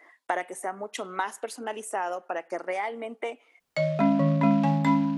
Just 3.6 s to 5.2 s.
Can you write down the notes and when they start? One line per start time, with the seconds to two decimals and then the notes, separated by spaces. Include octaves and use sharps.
3.77 D#3 D#5
3.99 G#3 C#4
4.19 D#3
4.41 G#3 C#4
4.63 D#3 G#5
4.85 G#3 C#4 B5